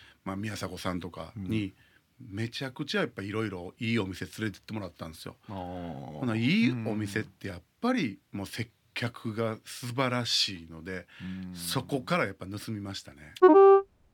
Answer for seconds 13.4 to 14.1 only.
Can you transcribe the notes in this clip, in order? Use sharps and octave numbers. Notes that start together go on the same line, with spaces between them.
F#4
D#4
G4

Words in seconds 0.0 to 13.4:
まあ、宮迫さんとかに、めちゃくちゃやっぱいろいろいいお店連れてってもらったんですよ。ほほないいお店ってやっぱりもう接客が素晴らしいので、そこからやっぱ盗みましたね。